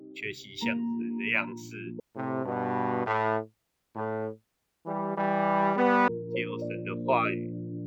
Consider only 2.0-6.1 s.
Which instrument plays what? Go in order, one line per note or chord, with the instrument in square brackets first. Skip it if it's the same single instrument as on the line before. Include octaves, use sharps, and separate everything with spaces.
[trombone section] A2 C3
G2 B2
A2
A2
E3 G3
E3 G3
G3 B3